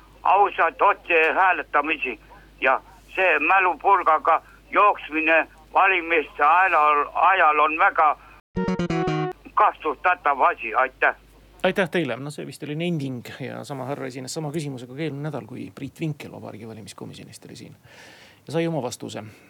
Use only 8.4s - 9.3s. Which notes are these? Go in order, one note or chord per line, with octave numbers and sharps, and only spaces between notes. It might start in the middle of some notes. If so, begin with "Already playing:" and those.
F#3 A#4
F#3
F3
E3 F#4
D#3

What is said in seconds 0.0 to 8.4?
ausat otse hääletamisi ja see mälupulgaga jooksmine valimiste ajal, ajal on väga